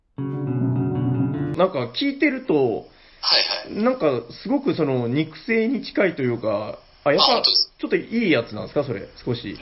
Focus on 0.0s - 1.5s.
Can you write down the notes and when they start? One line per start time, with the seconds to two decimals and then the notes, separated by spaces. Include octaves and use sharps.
0.18 C#3 F#3
0.33 D3
0.46 B2 C#4
0.61 F#2
0.76 C#3 F#3
0.90 D3
0.95 B2
1.04 C#4
1.14 F#2 C#3
1.34 D3 F4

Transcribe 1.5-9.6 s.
なんか聞いてると、はいはい。なんか、すごくその、肉声に近いというか、あ、やっぱちょっといいやつなんですか、それ、少し。